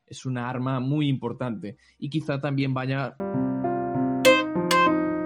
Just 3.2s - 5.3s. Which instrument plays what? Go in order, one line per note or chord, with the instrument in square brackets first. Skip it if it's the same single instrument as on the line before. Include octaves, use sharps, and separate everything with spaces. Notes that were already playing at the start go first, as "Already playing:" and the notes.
Already playing: [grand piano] G3 F4
C3
F4
C3
[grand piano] D#4 [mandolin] C5
[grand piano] F3
[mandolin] C5
[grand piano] D#4